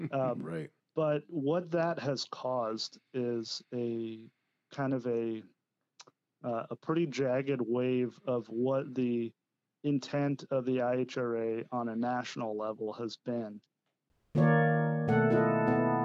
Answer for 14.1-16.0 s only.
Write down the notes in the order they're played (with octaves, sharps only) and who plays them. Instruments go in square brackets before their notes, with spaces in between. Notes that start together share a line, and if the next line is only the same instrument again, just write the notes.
[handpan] D#3 A#3 F4 A#4 C#5 D5
B2 A3 A4 F#5
E4 F4 A4 D#5
B3 E4